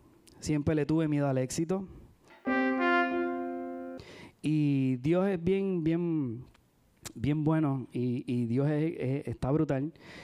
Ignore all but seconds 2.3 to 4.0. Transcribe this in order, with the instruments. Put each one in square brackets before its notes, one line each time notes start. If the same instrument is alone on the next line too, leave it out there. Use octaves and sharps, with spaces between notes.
[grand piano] C4 [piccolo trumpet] G4
[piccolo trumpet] F4
[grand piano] F4